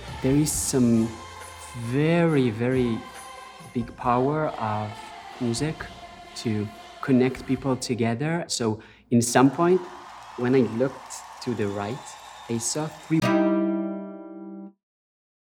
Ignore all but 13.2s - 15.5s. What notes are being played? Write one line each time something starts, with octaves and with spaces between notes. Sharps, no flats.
G3 D#4 E4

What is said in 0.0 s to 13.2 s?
There is some very, very big power of music to connect people together. So, in some point, when I looked to the right, I saw three